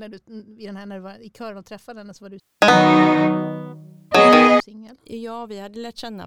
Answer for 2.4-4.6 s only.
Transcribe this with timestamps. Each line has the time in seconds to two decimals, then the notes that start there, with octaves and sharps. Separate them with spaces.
2.62 G#3
2.68 D#3 F#3 B3 D#4
4.14 F#3 B3 G#4 D#5
4.33 D#3